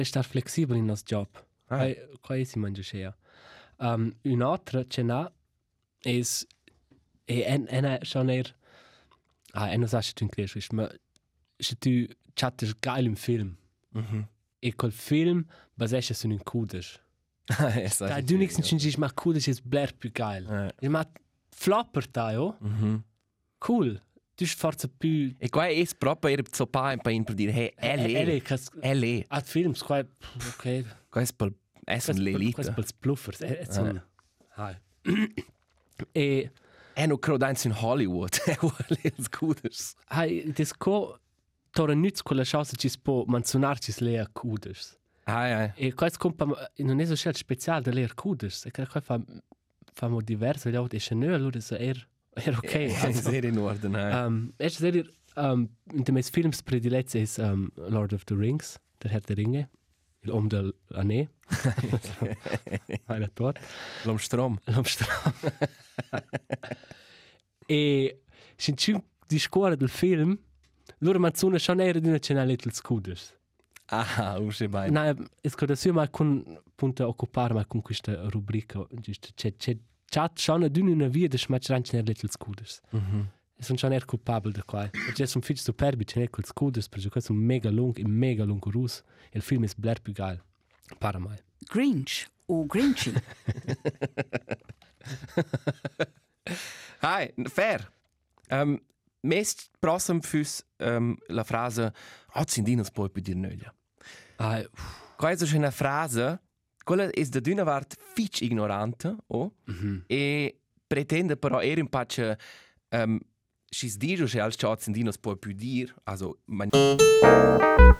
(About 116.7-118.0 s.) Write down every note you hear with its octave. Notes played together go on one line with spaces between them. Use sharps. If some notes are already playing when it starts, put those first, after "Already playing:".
C#3
A4
C2 A#3 D#4
D#4 G4
B1 B4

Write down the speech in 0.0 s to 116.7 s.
restar flessibile in nostro job. Ah. Qua qua si mangia scea. Um, un'altra ce n'ha è e en en schon er ah en sa tu increis ma se tu chattes geil im film Mhm. e col film basesce su un cudes Es da du nix nicht nicht mach cudes ist bler più geil Ja. ich mach flopper da jo Mhm. cool du forza più E qua è proprio er zu pa in pa in per dire hey, ele ele. cas Ele. at films qua ok Qua è per essen l'elite. Questo per bluffers è so hai e E no crodans in Hollywood. E vuole els cudes. hai des co tora nütz con la chance ci spo manzonarci le cudes Ai ai. E questo compa non è so scelto speciale da leer kudes. E che qua fa fa mo diverso, gli altri e noi allora se er er ok. È sehr in ordine. ai. Um, e se dir um, in de mes films prediletti is um, Lord of the Rings, der Herr der Ringe, il om del anè. Einer tot. L'om strom. L'Amsterdam. e sin ciù di scuola del film, loro manzona schon era di una cena little scooters. Ah, usce bai. No, es che adesso ma con punto occupare ma con questa rubrica giusto c'è c'è chat schon ad una via de smatch ranch ner little scooters. Mhm. E sono già ner culpabile da qua. E c'è un fitch superbi c'è ner col scooters perché questo è un mega lung e mega lungo rus e il film è bler più geil. Para mai. Grinch o Grinchy. Hai, fair. Um, mest prossum füs um, la frase "Oh, Zindinos poi più dir nöglia". Ah, Questa è una frase, quella è da d'una part fitch ignorante, oh, e pretende però era un pace um, si dice che als chat Zindinos poi più dir, also man